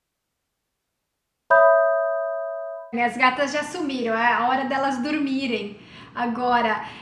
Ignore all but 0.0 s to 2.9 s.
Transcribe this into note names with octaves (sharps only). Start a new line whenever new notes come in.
C#5 E5 B5 D#6 G6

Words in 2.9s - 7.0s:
minhas gatas já sumiram, é a hora delas dormirem agora.